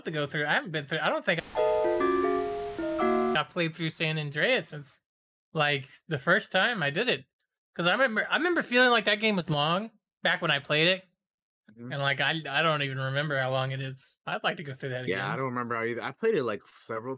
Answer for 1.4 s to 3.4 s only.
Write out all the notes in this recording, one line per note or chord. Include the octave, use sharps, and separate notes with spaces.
A4 B4 D#5 F#5 A5
F4
C#4 F#4 D6 A6
G#4 F5
E4 D#5
A#3 F#4 F5 F#5 D6 E6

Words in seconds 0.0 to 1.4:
to go through. I haven't been through. I don't think